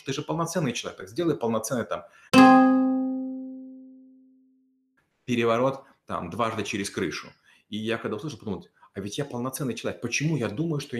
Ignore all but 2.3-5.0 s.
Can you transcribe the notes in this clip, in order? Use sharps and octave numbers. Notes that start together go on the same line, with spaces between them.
C4 G#4